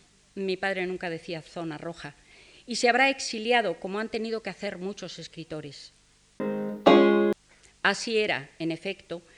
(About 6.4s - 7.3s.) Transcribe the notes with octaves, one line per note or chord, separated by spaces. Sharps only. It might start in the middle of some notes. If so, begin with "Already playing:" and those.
Already playing: D#3 G#3 C4
G#3 C#4 F4 G#4 C#5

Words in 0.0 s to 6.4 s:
Mi padre nunca decía zona roja. Y se habrá exiliado, como han tenido que hacer muchos escritores.